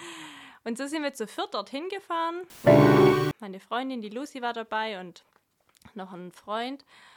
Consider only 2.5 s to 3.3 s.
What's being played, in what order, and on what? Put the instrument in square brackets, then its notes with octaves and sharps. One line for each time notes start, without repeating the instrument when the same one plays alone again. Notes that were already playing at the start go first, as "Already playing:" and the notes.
[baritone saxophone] C#2 [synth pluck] B2 D5 E5 [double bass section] D3 [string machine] F#4 G4 C#6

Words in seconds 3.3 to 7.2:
Meine Freundin, die Lucy, war dabei und noch ein Freund.